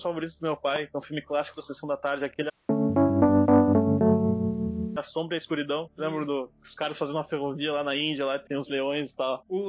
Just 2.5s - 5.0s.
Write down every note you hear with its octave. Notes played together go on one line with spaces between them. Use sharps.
D3 A3 C#4
G2
C#4 E4
G2
B3 D4
G2
G2 B3 D4
G2
A3 C#4
D3
F#3 A3
G2
B2
E2
E2